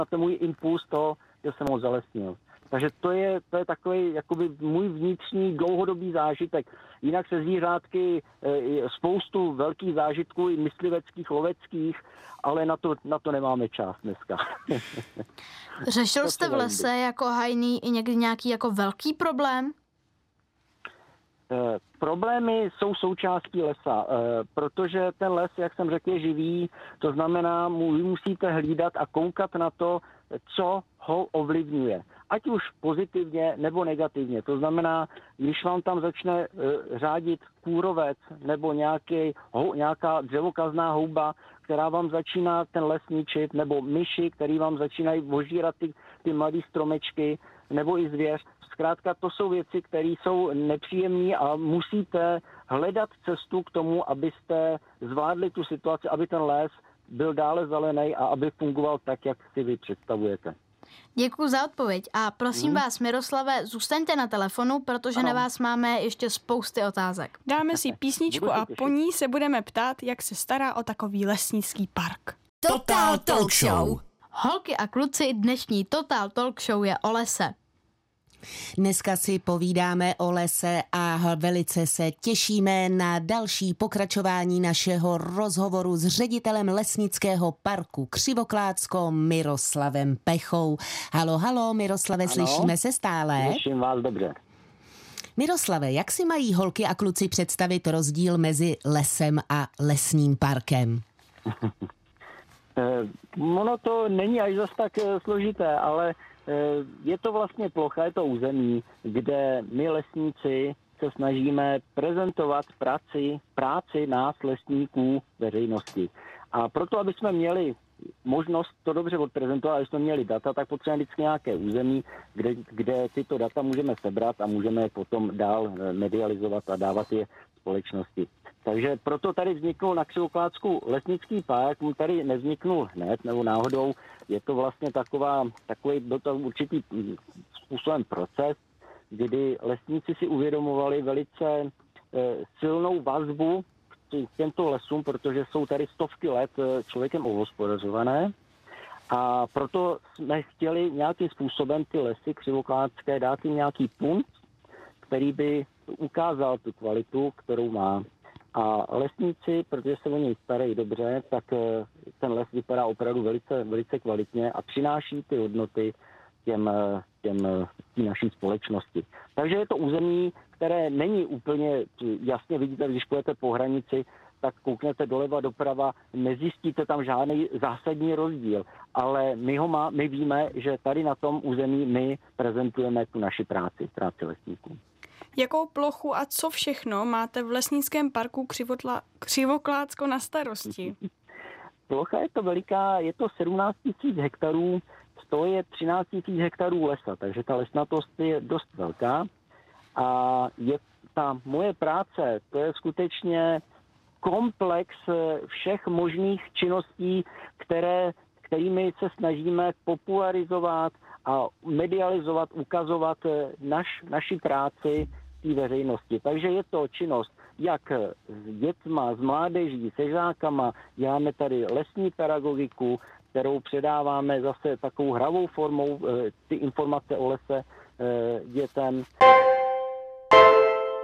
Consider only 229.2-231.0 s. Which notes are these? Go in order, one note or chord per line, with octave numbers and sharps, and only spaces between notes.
C5 G5 C6
A4 C5 E5 A5 C6